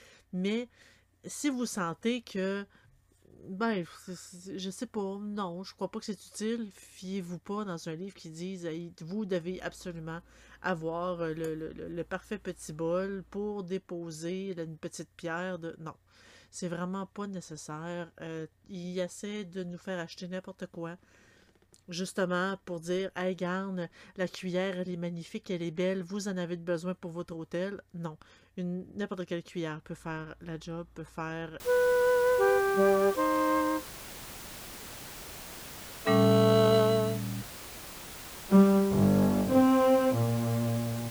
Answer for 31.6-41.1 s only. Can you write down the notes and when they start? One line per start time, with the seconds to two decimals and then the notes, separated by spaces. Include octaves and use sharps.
31.66 B4
32.38 G4
32.76 G3
33.16 D#4 C5
36.06 A#2 G3 A3 C#4
38.50 G3
38.92 G1
39.51 C4
40.14 A#2